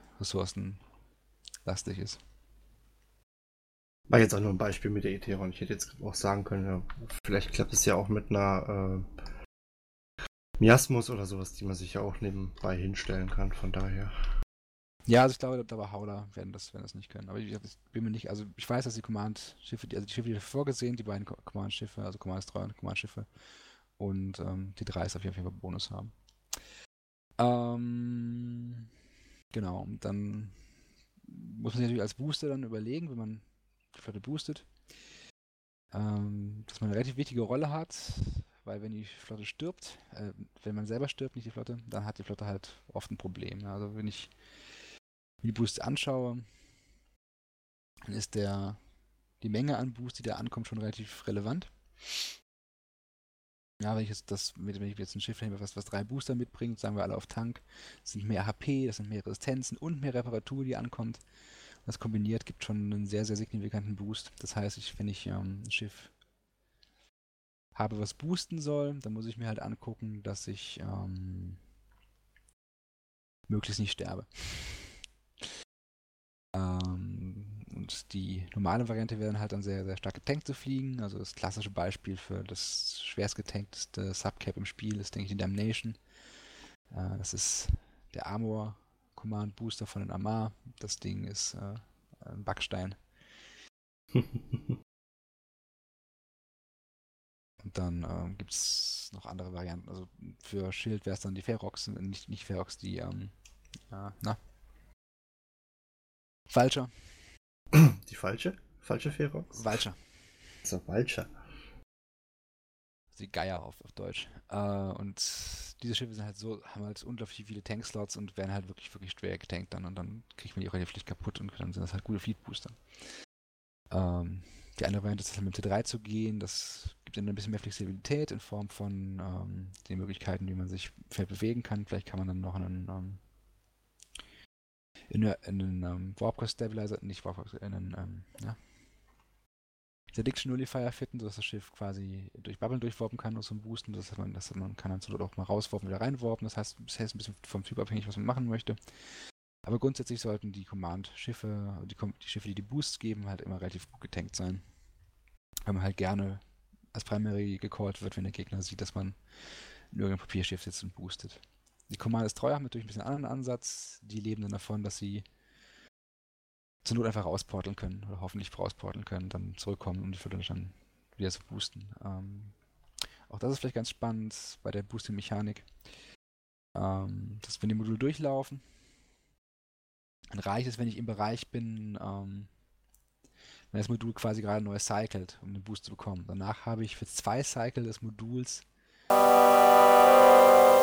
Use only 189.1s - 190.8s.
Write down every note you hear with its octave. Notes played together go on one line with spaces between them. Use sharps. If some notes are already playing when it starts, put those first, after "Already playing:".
Already playing: B2 G3 B3
C5